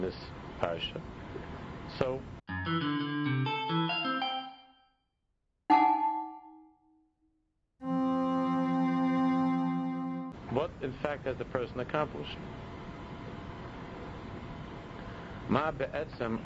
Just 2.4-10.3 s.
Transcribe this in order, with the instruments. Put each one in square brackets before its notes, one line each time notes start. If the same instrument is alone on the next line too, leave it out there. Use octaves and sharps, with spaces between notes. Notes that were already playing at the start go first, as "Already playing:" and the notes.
[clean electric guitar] F#2
E3
D3
D3
C3
A4
E3
F5
C4
G5
[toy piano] D#4 F#5 G#5 A5 D6
[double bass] F3 C4